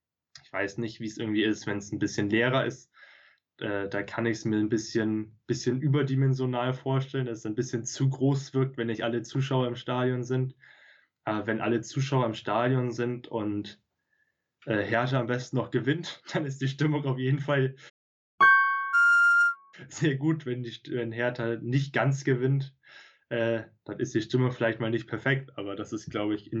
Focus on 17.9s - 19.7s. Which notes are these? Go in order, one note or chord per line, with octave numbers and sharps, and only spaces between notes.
C#6 G6
F6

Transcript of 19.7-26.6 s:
sehr gut. Wenn, die, wenn Hertha nicht ganz gewinnt, äh, dann ist die Stimmung vielleicht mal nicht perfekt, aber das ist, glaube ich, in